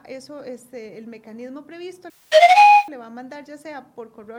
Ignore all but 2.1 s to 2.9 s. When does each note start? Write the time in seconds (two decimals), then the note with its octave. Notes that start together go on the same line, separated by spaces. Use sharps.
2.33 D#5
2.41 F5
2.48 F#5
2.55 G#5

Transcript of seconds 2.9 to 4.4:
le va a mandar ya sea por correo